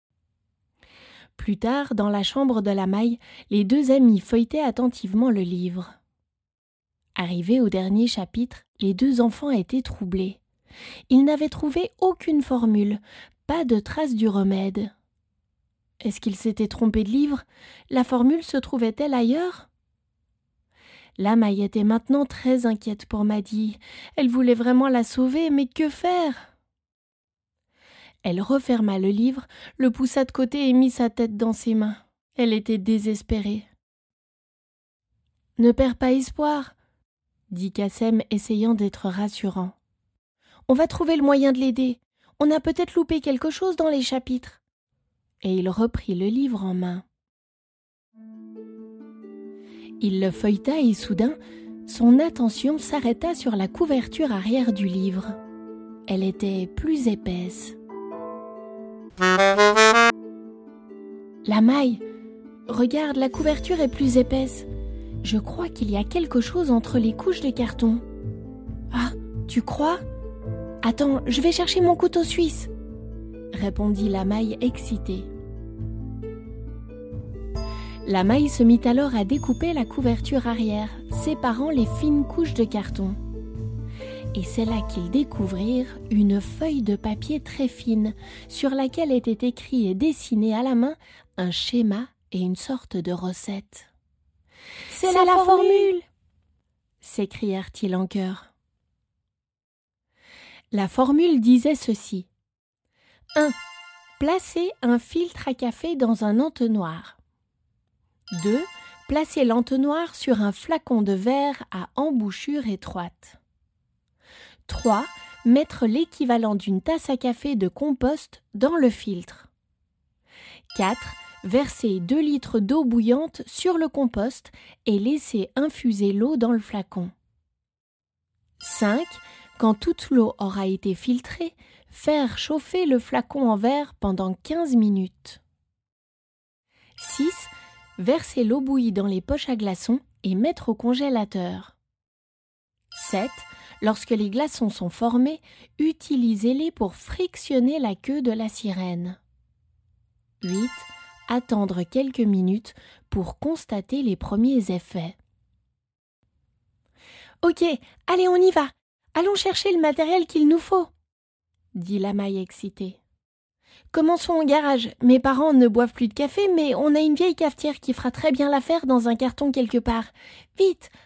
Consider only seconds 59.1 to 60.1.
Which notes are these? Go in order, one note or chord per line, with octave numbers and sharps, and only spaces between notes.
F#3
G3
G#3
A3
A#3